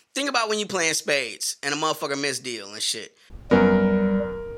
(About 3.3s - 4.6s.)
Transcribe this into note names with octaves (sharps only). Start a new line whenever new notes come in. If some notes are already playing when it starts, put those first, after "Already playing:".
F#2 G3 B3 A#4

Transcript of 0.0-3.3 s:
think about when you playing spades and a motherfucker misdeal and shit.